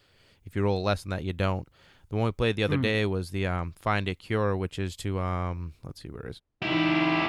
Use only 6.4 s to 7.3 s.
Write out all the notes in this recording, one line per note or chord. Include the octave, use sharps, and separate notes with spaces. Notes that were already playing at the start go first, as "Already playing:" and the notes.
E3 D#4 E4 G4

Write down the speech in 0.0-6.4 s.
if you roll less than that, you don't. The one we played the other mm. day was the um, find a cure, which is to um, let's see, where is